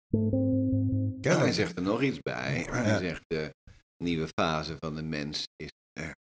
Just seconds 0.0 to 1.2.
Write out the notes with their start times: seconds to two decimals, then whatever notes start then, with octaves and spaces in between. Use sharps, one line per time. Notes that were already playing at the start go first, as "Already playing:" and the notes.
0.13 G#2 A3
0.32 G#2 C4
0.52 G#2
0.72 G#2
0.92 G#2